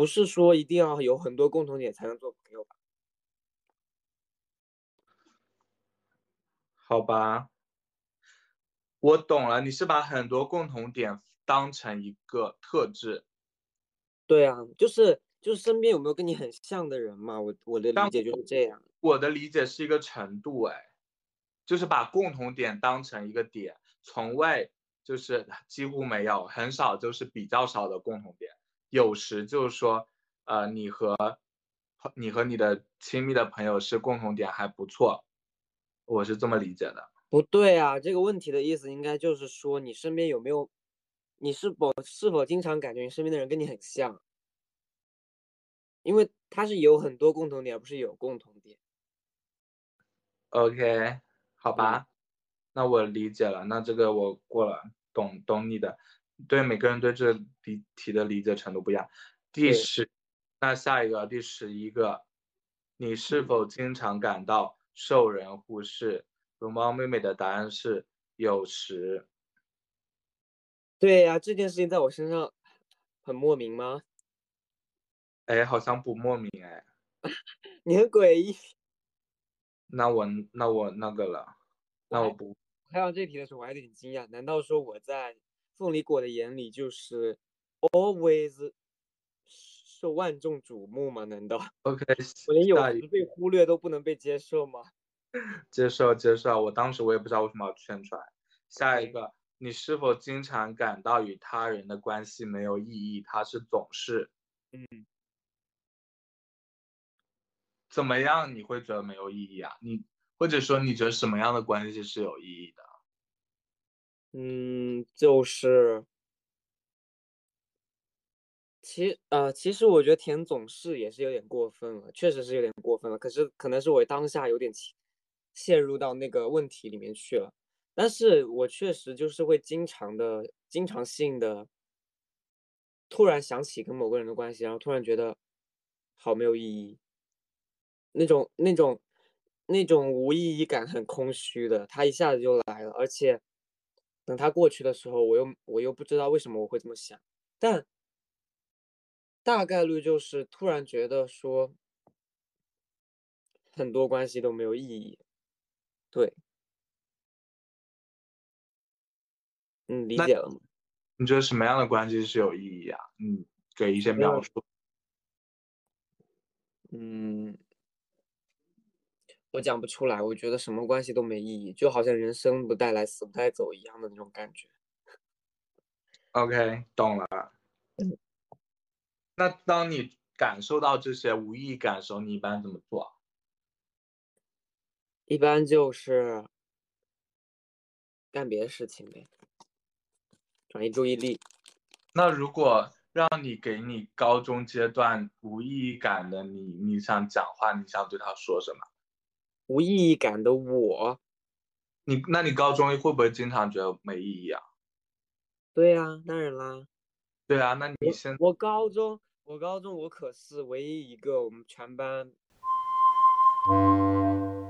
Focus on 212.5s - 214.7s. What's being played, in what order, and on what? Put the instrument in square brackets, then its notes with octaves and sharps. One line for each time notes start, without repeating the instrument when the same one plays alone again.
[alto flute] C6
[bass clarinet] G2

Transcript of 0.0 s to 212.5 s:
不是说一定要有很多共同点才能做朋友吧？好吧，我懂了，你是把很多共同点当成一个特质。对啊，就是就是身边有没有跟你很像的人嘛？我我的理解就是这样。我的理解是一个程度，哎，就是把共同点当成一个点，从未就是几乎没有，很少就是比较少的共同点。有时就是说，呃，你和你和你的亲密的朋友是共同点还不错，我是这么理解的。不对啊，这个问题的意思应该就是说，你身边有没有，你是否是否经常感觉你身边的人跟你很像？因为他是有很多共同点，而不是有共同点。OK，好吧，那我理解了，那这个我过了，懂懂你的。对每个人对这题题的理解程度不一样。第十，那下一个第十一个，你是否经常感到受人忽视？龙猫妹妹的答案是有时。对呀，这件事情在我身上很莫名吗？哎，好像不莫名哎。你很诡异。那我那我那个了，那我不。看到这题的时候，我还有点惊讶。难道说我在凤梨果的眼里就是 always 受万众瞩目吗？难道？OK，我连有时被忽略都不能被接受吗？接受接受。我当时我也不知道为什么要圈出来。下一个。你是否经常感到与他人的关系没有意义？他是总是，嗯，怎么样你会觉得没有意义啊？你或者说你觉得什么样的关系是有意义的？嗯，就是，其呃，其实我觉得填总是也是有点过分了，确实是有点过分了。可是可能是我当下有点陷入到那个问题里面去了。但是我确实就是会经常的、经常性的，突然想起跟某个人的关系，然后突然觉得好没有意义，那种、那种、那种无意义感很空虚的，他一下子就来了，而且等他过去的时候，我又我又不知道为什么我会这么想，但大概率就是突然觉得说很多关系都没有意义，对。嗯，理解了吗。你觉得什么样的关系是有意义啊？嗯，给一些描述。嗯，我讲不出来。我觉得什么关系都没意义，就好像人生不带来，死不带走一样的那种感觉。OK，懂了。那当你感受到这些无意义感的时候，你一般怎么做？一般就是干别的事情呗。转移注意力。那如果让你给你高中阶段无意义感的你，你想讲话，你想对他说什么？无意义感的我，你那你高中会不会经常觉得没意义啊？对呀，当然啦。对啊，那你先我高中，我高中我可是唯一一个我们全班